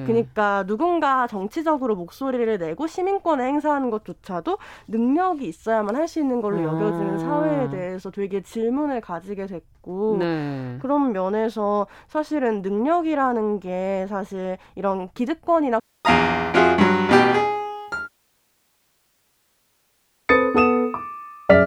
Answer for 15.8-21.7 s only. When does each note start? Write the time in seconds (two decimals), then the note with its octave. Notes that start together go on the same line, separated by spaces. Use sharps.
16.05 A#1 E2 F5 A#5 D#6
16.54 F2 F4 F#4 G#4 E5
16.78 G2 F#3
17.09 A1 B2 G4
17.34 G#4
17.92 F6
20.29 C4 A4 B4 D#6 A6 C#7
20.54 B3 A4 D#6 E7
20.94 D6
21.49 F#2 G#4 D5 E5 F6 B6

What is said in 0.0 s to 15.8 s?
그러니까 누군 가 정치적으로 목소리를 내고 시민권을 행사하는 것조차도 능력이 있어야만 할수 있는 걸로 아. 여겨지는 사회에 대해서 되게 질문을 가지게 됐고 네. 그런 면에서 사실은 능력이라는 게 사실 이런 기득권이나